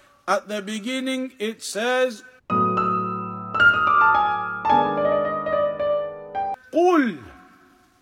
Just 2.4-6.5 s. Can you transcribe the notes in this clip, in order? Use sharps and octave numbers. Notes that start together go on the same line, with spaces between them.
A2 F#3 B3 D#6
E6
E6
F6
D#6
D6
A5
G#5
A5
D#3 G#3 B3 D4 G#5
D5
D#5
D5
D#5
D#5
D5
D5
G5